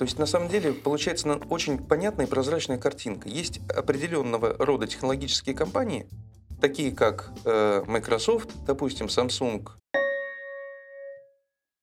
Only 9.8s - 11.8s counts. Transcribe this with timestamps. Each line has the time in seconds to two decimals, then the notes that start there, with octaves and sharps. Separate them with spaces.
9.94 C#5 A#6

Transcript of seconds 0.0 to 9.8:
есть на самом деле получается на- очень понятная и прозрачная картинка. Есть определенного рода технологические компании, такие как э, Microsoft, допустим, Samsung,